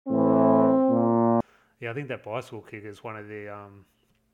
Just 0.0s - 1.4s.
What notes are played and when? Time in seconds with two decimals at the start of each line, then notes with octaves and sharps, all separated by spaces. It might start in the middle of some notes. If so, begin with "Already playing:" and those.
0.09 A2 E3 C4
0.89 A#2